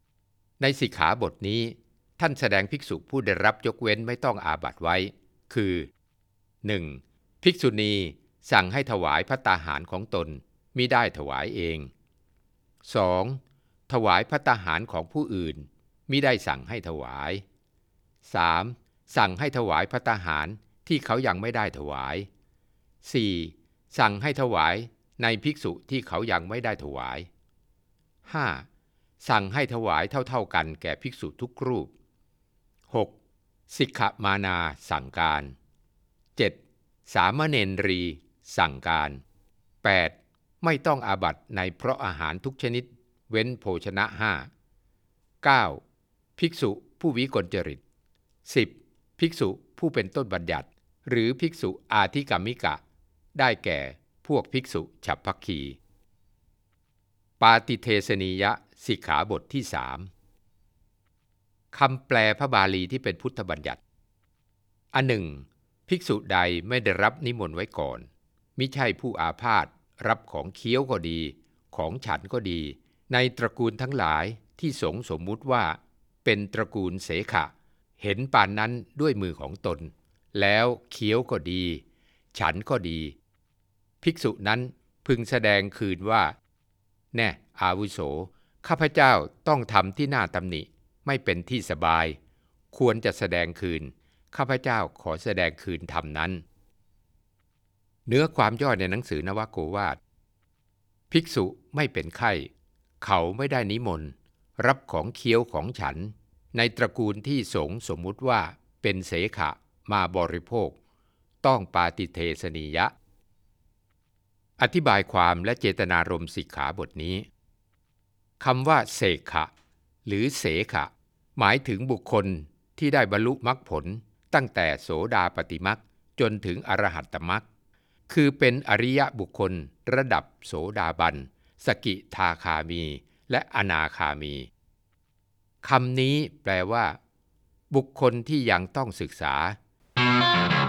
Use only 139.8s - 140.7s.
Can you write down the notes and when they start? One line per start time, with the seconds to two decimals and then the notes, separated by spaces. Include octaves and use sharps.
139.97 B2
140.21 F4
140.34 F2
140.50 C#2